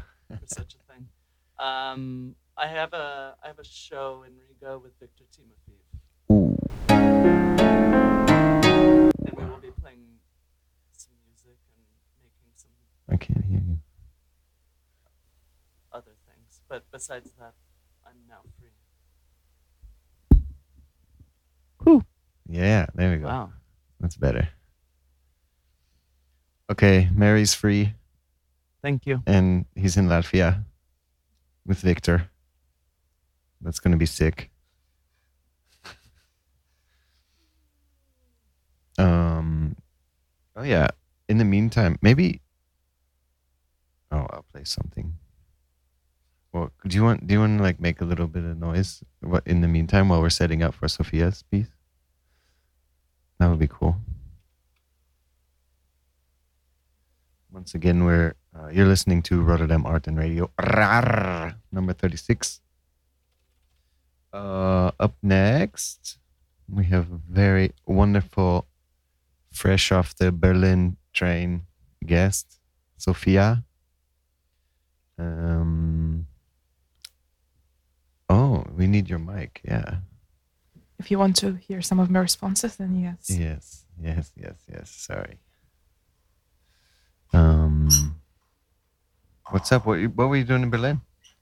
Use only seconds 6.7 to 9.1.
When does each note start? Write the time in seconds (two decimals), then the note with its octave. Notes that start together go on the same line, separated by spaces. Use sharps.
6.89 G#2 C#4 D#4
7.24 F3
7.58 A3 C#4 D#4
7.93 C4
8.28 D#3 D4 E4
8.63 F#3 C#4 D#4